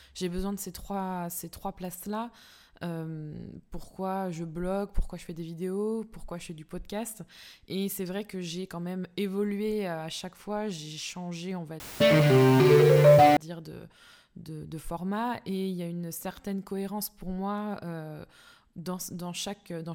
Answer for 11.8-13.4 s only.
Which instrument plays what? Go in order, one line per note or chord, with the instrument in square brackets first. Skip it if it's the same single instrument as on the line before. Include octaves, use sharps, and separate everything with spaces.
[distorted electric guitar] A3 [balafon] D5
[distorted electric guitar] D#3
D3
[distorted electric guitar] C3 [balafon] G4
[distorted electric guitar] D3 [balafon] F#4
[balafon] A4
A#4
C5
D5
[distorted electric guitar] D3 [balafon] F#5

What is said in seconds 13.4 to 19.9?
dire, de, de, de, format et il y a une certaine cohérence pour moi dans, dans, chaque,